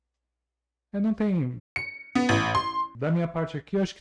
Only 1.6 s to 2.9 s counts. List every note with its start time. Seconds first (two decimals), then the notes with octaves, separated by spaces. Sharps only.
1.76 C#7
2.15 B3
2.29 A1
2.55 C6